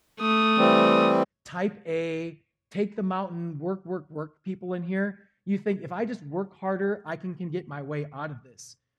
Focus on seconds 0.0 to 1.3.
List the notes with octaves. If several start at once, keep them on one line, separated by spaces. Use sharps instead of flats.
A3 D#6
E3 G3 C4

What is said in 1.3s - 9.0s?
type A, take the mountain, work, work, work people in here, you think if I just work harder, I can, can get my way out of this.